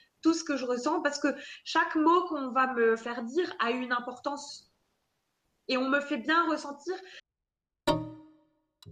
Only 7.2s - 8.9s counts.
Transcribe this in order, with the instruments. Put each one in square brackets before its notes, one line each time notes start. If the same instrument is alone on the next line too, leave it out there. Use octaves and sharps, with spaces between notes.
[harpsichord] D4 D#4 C#5 D#5 A#5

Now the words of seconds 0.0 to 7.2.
Tout ce que je ressens parce que chaque mot qu'on va me faire dire a une importance. Et on me fait bien ressentir.